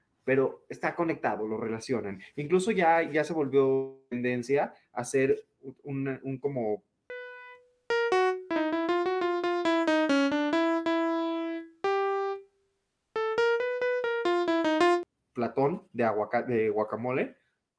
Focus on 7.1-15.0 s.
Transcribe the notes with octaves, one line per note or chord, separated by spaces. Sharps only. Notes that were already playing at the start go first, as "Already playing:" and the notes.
Already playing: B4
A#4
F#4
E4
D#4
E4
F4
F#4
F4
F4
E4
D#4
C#4
D4
E4
E4
G4
A4
A#4
B4
B4
A#4
F4
E4
D#4
F4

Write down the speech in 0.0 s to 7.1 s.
pero está conectado, lo relacionan. Incluso ya, ya se volvió tendencia a hacer un, un como